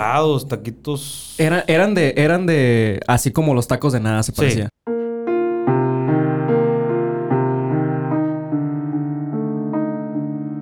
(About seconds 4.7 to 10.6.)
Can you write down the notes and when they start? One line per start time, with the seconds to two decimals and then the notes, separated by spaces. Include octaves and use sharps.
4.87 A#3
5.27 F4
5.67 C3
6.08 D#3
6.48 A#3
6.89 F4
7.30 C3
7.71 D#3
8.11 D#4
8.52 D3
8.93 D3
9.33 A3
9.73 D#4
10.15 D3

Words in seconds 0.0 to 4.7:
Mojados, taquitos. Era, eran de, eran de. Así como los tacos de nada se parecían.